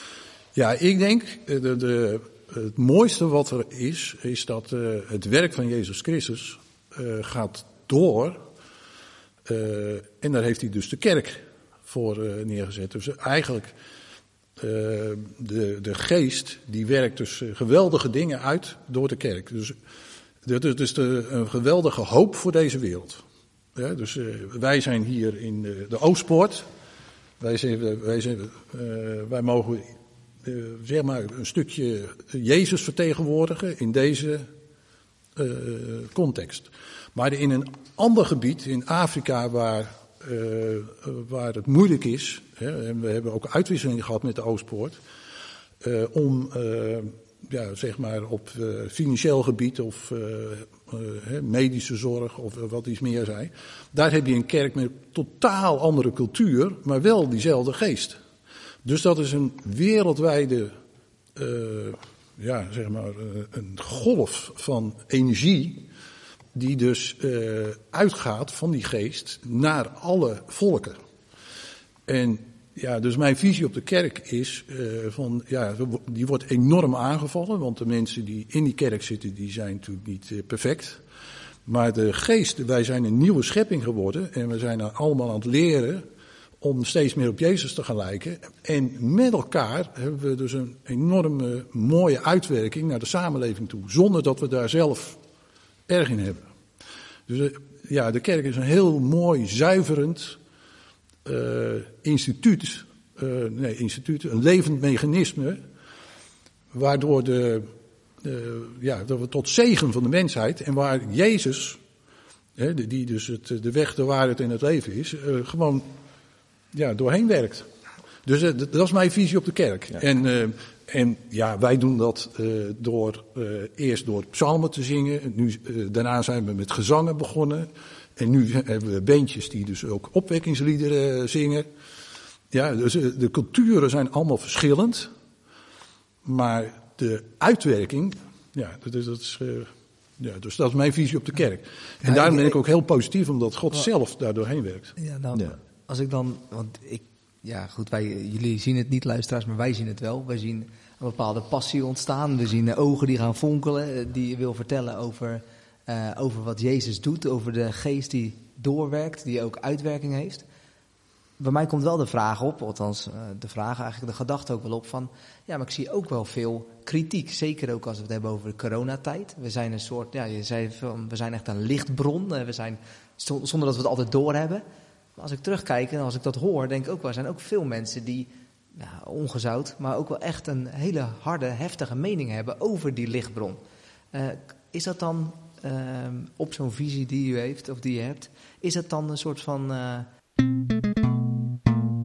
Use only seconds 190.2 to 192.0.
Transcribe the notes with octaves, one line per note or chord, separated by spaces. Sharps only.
B2 C4
A3
G#3
A3
B2
A#2 A3